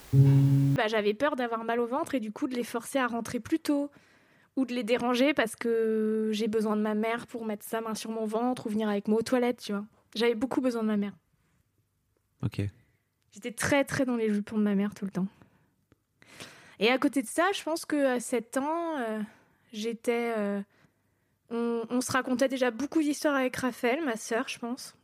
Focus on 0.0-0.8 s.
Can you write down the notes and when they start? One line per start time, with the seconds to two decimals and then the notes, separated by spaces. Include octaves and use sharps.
0.13 C#3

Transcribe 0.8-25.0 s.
bah j'avais peur d'avoir mal au ventre et du coup de les forcer à rentrer plus tôt. Ou de les déranger parce que j'ai besoin de ma mère pour mettre sa main sur mon ventre ou venir avec moi aux toilettes, tu vois. J'avais beaucoup besoin de ma mère. Ok. J'étais très très dans les jupons de ma mère tout le temps. Et à côté de ça, je pense que à 7 ans, euh, j'étais. euh, on, on se racontait déjà beaucoup d'histoires avec Raphaël, ma sœur, je pense.